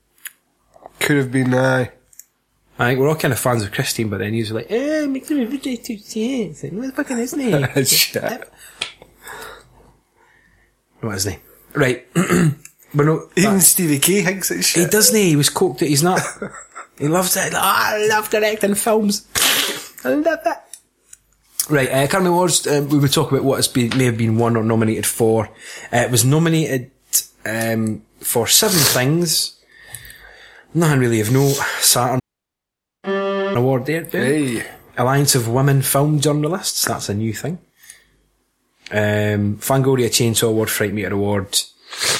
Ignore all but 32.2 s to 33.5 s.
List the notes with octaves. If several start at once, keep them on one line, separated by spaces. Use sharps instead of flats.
G3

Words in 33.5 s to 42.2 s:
Award there. there. Hey. Alliance of Women Film Journalists, that's a new thing. Um, Fangoria Chainsaw Award, Fright Meter Award.